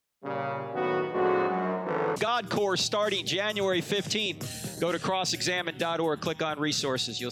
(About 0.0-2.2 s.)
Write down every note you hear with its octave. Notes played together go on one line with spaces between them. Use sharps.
A#2 C#3 G3
F#2 A2 D#3 B3 F#4 B4
F2 A2 G#3 D4 F#4
F#2
G#1 D3 E3 C#4 A4 B4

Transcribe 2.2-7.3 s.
God course starting January 15th. Go to crossexamined.org, click on resources. You'll